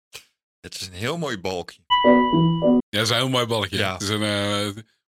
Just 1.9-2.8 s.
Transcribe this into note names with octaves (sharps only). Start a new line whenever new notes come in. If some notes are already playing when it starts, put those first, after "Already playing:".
Already playing: B5
B3 F#4 B4 D5
E3
B3 F#4 B4 D5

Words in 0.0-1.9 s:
Het is een heel mooi balkje.